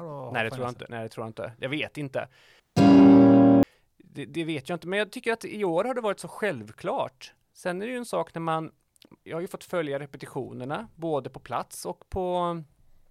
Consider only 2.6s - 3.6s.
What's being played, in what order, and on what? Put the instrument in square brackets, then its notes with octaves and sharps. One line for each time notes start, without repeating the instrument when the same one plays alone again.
[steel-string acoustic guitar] A#2 G3 A#3 C#4 E4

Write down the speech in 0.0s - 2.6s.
Och Nej, det tror jag inte. Nej, det tror jag inte. Jag vet inte.